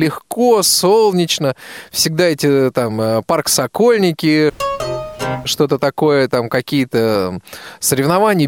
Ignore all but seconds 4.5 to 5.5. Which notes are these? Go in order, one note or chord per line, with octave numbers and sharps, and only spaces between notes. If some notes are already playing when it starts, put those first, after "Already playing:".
C#5
C3 F3 D#5
C3 D#3 G3 C4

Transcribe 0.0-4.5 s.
легко, солнечно, всегда эти там э, парк Сокольники,